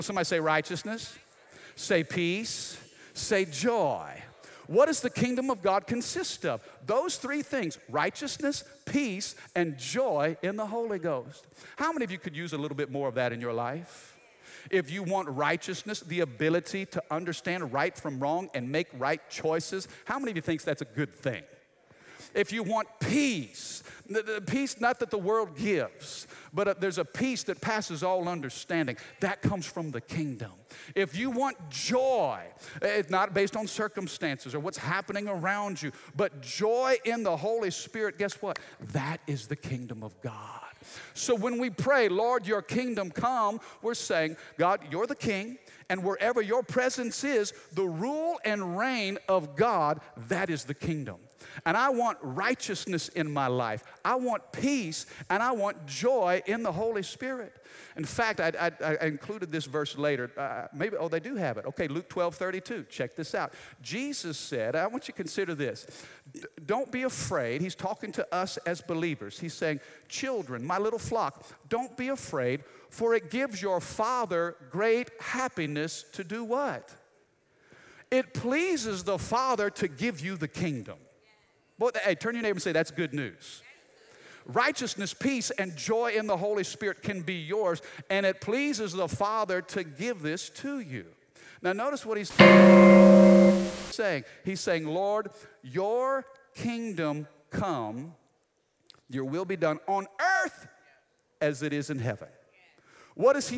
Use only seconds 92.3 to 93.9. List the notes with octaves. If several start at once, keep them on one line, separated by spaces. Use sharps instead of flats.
G3 F4 C5 C#5 D#5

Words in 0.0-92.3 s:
on, somebody say righteousness, say peace, say joy. What does the kingdom of God consist of? Those three things righteousness, peace, and joy in the Holy Ghost. How many of you could use a little bit more of that in your life? If you want righteousness, the ability to understand right from wrong and make right choices, how many of you thinks that's a good thing? If you want peace, the, the peace not that the world gives, but uh, there's a peace that passes all understanding. That comes from the kingdom. If you want joy, it's not based on circumstances or what's happening around you, but joy in the Holy Spirit, guess what? That is the kingdom of God. So when we pray, Lord, your kingdom come, we're saying, God, you're the king, and wherever your presence is, the rule and reign of God, that is the kingdom. And I want righteousness in my life. I want peace and I want joy in the Holy Spirit. In fact, I, I, I included this verse later. Uh, maybe, oh, they do have it. Okay, Luke 12 32. Check this out. Jesus said, I want you to consider this. don't be afraid. He's talking to us as believers. He's saying, Children, my little flock, don't be afraid, for it gives your Father great happiness to do what? It pleases the Father to give you the kingdom. Boy, hey, turn your neighbor and say, That's good news. Righteousness, peace, and joy in the Holy Spirit can be yours, and it pleases the Father to give this to you. Now, notice what he's